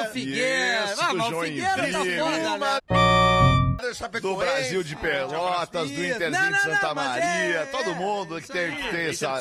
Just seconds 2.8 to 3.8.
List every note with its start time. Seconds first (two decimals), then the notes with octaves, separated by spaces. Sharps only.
2.90 A#1 F#3 D#5 D6
3.40 F#1 C3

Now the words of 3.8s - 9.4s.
do Chapecoense. Brasil de Pelotas, do. Interzinho de Santa Maria, é- todo mundo que tem, que tem essa...